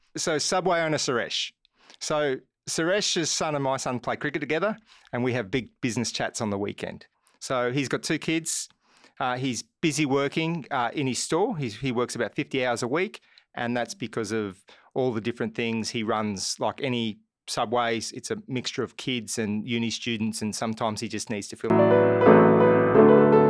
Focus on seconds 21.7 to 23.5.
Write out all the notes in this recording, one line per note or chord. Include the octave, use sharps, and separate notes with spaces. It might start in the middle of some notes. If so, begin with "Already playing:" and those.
Already playing: A1 A2 F#3 E5
D5
B4
B4
A1 A2 F#3 A4
B4
D2 D3 F#3 A3 A4
B4
A4
A4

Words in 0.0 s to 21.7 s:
So Subway owner Suresh. So Suresh's son and my son play cricket together, and we have big business chats on the weekend. So he's got two kids. Uh, he's busy working uh, in his store. He's, he works about 50 hours a week, and that's because of all the different things he runs, like any subways. It's a mixture of kids and uni students, and sometimes he just needs to fill